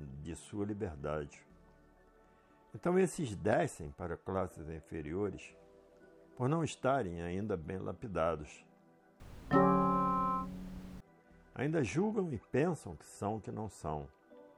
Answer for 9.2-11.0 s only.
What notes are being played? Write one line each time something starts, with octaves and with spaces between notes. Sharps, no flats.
D3 F#3 C4 C#4 G4 E6 A#6